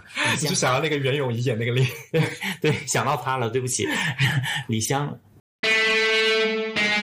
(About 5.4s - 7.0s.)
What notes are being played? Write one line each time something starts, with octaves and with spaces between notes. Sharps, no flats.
A3
G#3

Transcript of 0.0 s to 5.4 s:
你 就想到那个袁咏仪演那个李对，想到她了，对不起，李香